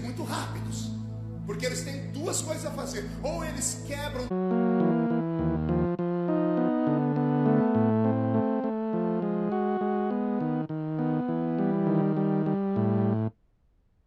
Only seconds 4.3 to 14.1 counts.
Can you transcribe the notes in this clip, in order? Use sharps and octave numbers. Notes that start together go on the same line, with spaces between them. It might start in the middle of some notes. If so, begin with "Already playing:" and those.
Already playing: F#3
A#3
E3
E3
D#2
F3
F3
D#4
B3
D3
B3
A3
A2
C4
A3
A3
F3
G#3
F#4
G#3
B3
D#3
D#3
B3
E3
G3
D#3
G3
G3
A2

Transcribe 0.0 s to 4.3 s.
muito rápidos. Porque eles têm duas coisas a fazer. Ou eles quebram